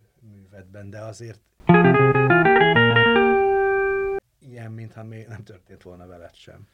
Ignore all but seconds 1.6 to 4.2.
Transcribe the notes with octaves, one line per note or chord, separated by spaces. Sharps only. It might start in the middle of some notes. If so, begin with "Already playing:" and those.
F3 G#4
C3 G4
C3 G#4
C3 G#4
E3 F4
A#3 G4
A#4
E3 G#4
A#2 A#4
A#3
A#4
A#3
G4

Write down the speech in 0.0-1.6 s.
művetben, de azért